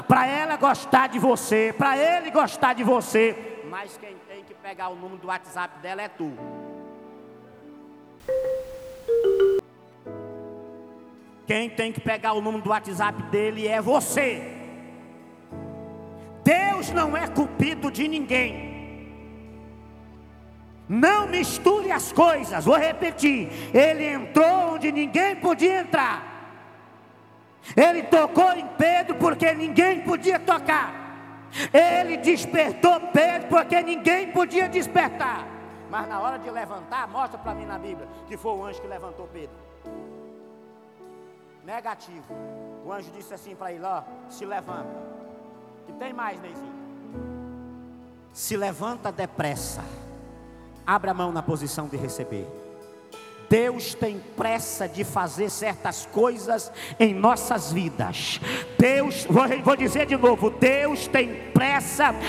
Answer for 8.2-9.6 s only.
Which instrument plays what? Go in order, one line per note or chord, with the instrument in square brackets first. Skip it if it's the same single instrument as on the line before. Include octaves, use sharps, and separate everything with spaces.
[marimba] C5
C5
A#4
G4
G4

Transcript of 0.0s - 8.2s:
para ela gostar de você, para ele gostar de você, mas quem tem que pegar o número do WhatsApp dela é tu.